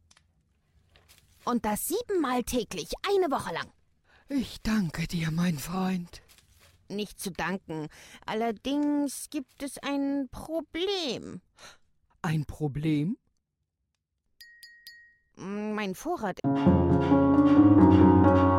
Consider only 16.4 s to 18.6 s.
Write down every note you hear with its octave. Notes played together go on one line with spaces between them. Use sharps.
C#3
F2
C#3
C#4
D4
G#2
F#2
F#2
C#4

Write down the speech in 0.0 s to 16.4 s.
Und das siebenmal täglich, eine Woche lang. Ich danke dir, mein Freund. Nicht zu danken. Allerdings gibt es ein Problem. Ein Problem? Mein Vorrat